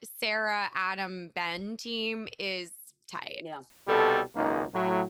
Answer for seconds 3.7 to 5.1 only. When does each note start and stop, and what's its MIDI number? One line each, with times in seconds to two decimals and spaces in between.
3.87 4.20 36
3.87 4.20 47
3.87 4.20 55
3.87 4.20 69
4.34 4.63 32
4.34 4.63 37
4.34 4.63 42
4.34 4.63 58
4.34 4.63 63
4.73 5.02 45
4.73 5.02 54